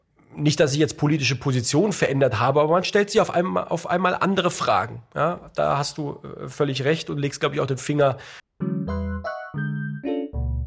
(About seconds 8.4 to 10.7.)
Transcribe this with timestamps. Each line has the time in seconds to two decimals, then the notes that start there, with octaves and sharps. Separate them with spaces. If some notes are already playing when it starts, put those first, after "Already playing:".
8.60 D3 E3 F#3 G#3 C#4
8.86 E2 G3 B4 E5 C6 F#6
9.24 D#5 E5 F#5 C#6 F#6
9.54 D3 G#3 G6
10.04 C#4 D4 F4 A4
10.33 C#2 A#2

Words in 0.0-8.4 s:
nicht, dass ich jetzt politische Position verändert habe, aber man stellt sich auf einmal, auf einmal andere Fragen. Ja, da hast du äh, völlig recht und legst, glaube ich, auch den Finger